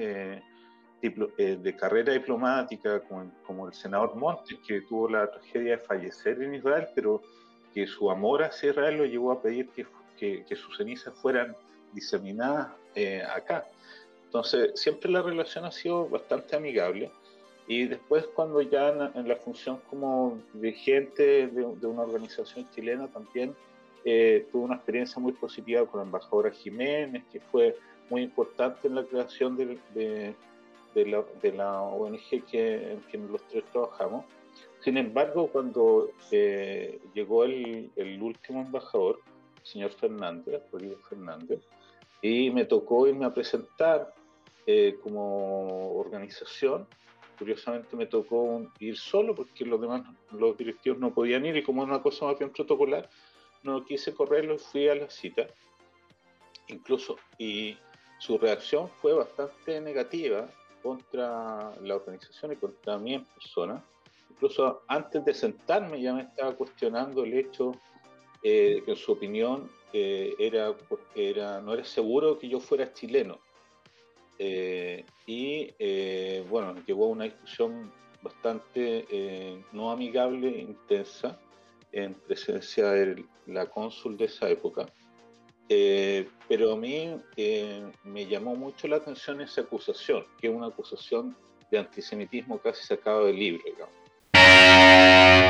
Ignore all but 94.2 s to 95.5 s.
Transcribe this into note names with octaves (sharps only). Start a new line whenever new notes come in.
F#2 A#4